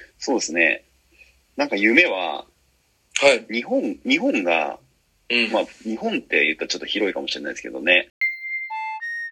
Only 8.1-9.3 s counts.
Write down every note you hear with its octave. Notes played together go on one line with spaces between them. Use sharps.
C7
A5
A#6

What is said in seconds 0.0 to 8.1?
そうですね。なんか夢は、はい。日本、日本が、うん。まあ、日本って言ったらちょっと広いかもしれないですけどね。